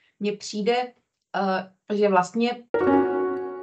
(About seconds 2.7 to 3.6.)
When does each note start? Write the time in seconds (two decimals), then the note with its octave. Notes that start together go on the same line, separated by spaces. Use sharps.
2.74 A#4
2.81 F#4
2.87 C#4
2.93 F#4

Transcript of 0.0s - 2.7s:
Mně přijde, uh, že vlastně,